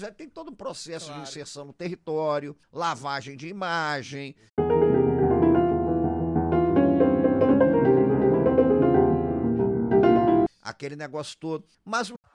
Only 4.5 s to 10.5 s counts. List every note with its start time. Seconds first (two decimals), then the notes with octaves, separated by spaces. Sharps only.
4.58 E2 G#4
4.70 E3 A#4
4.81 G#4
4.90 C3 G4
5.06 E2
5.18 E2 G4
5.30 F4
5.38 E3 E4
5.54 E3 F4
5.71 E2
5.87 E3
6.04 E2
6.19 E3
6.35 E2
6.51 E3 F4
6.68 G2
6.76 C#4
6.84 E3
7.00 G2 C4
7.16 E3
7.24 C4
7.33 G2
7.41 C4
7.49 C#2 C#4
7.60 E3 C5
7.73 A#4
7.81 C3 G4
7.97 C#2 G4
8.09 C#2 G#4
8.21 G4
8.30 E3 E4
8.46 E2 C4
8.58 E3 C4
8.70 G#4
8.78 C#3 F4
8.94 E2 G4
9.10 E2
9.27 E3
9.43 A#2
9.59 C2
9.75 A#2
9.91 C2 G4
10.03 F4
10.07 A#2
10.16 F4
10.28 E4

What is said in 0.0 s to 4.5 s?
Aí tem todo um processo de inserção no território, lavagem de imagem,